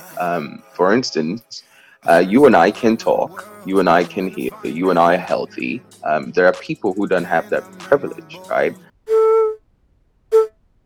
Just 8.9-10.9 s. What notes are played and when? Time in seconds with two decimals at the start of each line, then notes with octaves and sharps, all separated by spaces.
9.09 A4
10.32 A4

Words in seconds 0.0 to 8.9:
Um, for instance, uh, you and I can talk, you and I can hear, you and I are healthy. Um, there are people who don't have that privilege, right?